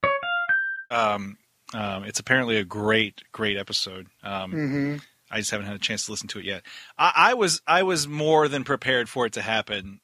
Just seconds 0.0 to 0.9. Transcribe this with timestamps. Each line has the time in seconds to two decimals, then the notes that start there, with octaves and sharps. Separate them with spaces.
0.04 C#5
0.23 F5
0.49 G6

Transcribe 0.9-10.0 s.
Um, um, it's apparently a great, great episode. Um, hmm I just haven't had a chance to listen to it yet. I, I was I was more than prepared for it to happen.